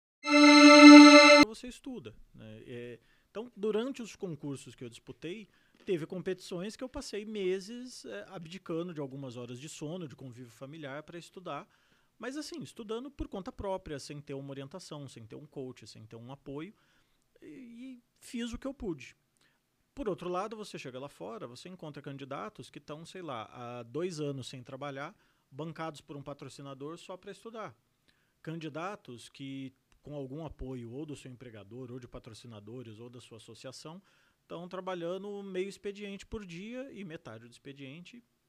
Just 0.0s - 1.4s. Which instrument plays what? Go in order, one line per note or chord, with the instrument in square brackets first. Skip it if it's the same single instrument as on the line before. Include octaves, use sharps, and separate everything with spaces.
[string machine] D4 E6 C7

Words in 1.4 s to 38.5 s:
ou você estuda. Né? É, então, durante os concursos que eu disputei, teve competições que eu passei meses é, abdicando de algumas horas de sono, de convívio familiar para estudar. Mas assim, estudando por conta própria, sem ter uma orientação, sem ter um coach, sem ter um apoio. E, e fiz o que eu pude. Por outro lado, você chega lá fora, você encontra candidatos que estão, sei lá, há dois anos sem trabalhar, bancados por um patrocinador só para estudar. Candidatos que, com algum apoio ou do seu empregador, ou de patrocinadores, ou da sua associação, estão trabalhando meio expediente por dia e metade do expediente